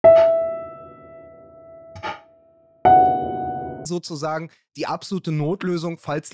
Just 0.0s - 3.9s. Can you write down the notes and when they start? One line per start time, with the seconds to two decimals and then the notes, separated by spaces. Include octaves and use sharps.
0.04 E5
2.85 F#5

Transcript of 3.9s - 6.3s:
sozusagen die absolute Notlösung, falls